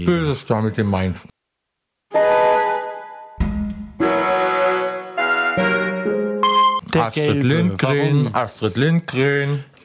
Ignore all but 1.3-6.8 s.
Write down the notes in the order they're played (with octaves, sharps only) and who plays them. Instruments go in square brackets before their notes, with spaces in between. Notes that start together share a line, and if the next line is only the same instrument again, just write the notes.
[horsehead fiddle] G#4 B4 [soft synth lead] D#5 [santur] A5 A#5
[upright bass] G#3
[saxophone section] B2 F#3 [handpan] E4 F#4 A#4
[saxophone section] E2 F5
[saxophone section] D#2 A#4 [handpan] F#3 C#5
[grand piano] G#3 C5
[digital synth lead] C6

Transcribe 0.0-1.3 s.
Böses damit gemeint.